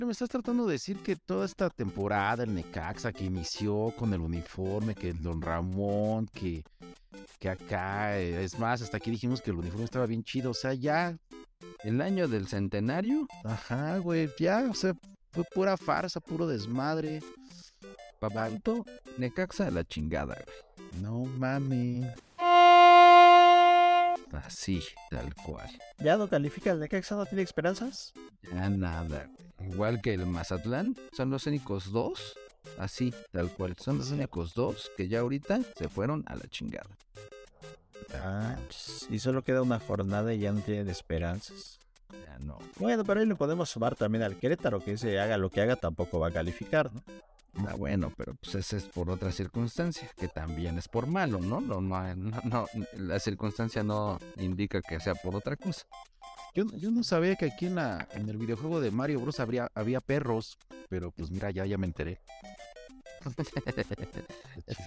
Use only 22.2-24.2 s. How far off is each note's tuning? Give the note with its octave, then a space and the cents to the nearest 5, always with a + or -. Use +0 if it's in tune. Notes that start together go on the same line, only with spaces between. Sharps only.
F4 +10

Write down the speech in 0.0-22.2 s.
me estás tratando de decir que toda esta temporada, el Necaxa que inició con el uniforme, que el Don Ramón, que, que acá, eh, es más, hasta aquí dijimos que el uniforme estaba bien chido, o sea, ya, El año del centenario ajá, güey, ya, o sea, fue pura farsa, puro desmadre. Papanto, Necaxa a la chingada, güey. No mames.